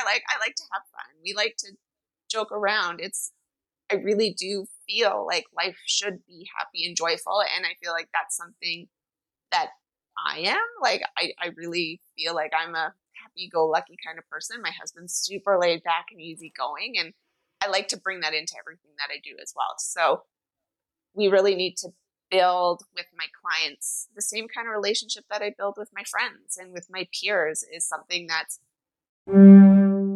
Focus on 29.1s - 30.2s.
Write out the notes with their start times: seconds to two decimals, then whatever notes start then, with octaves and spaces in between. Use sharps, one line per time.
29.31 G3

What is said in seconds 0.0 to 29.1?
Like, I like to have fun. We like to joke around. It's, I really do feel like life should be happy and joyful. And I feel like that's something that I am. Like, I, I really feel like I'm a happy go lucky kind of person. My husband's super laid back and easygoing. And I like to bring that into everything that I do as well. So we really need to build with my clients the same kind of relationship that I build with my friends and with my peers is something that's